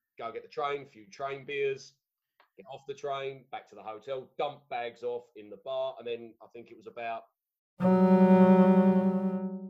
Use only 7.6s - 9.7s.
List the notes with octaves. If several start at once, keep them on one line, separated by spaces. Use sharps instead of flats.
F#3 G3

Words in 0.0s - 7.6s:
go get the train, few train beers get off the train, back to the hotel, dump bags off in the bar, and then I think it was about